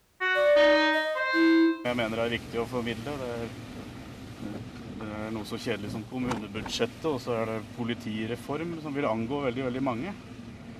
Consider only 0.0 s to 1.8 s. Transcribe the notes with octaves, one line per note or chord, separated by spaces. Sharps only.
F#4
D5
D#4
D#5
C5
E4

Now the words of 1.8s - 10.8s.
jeg mener er viktig å formidle. Det er, det er noe så kjedelig som kommunebudsjettet, og så er det politireform, som vil angå veldig, veldig mange.